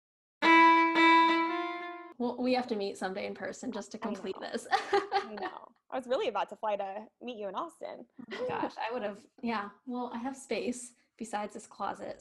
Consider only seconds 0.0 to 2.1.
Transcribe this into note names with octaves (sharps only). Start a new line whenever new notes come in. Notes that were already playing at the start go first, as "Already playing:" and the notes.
E4
E4
F4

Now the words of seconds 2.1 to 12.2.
Well, we have to meet someday in person just to complete I this. I know. I was really about to fly to meet you in Austin. Oh gosh, I would have, yeah. Well, I have space besides this closet.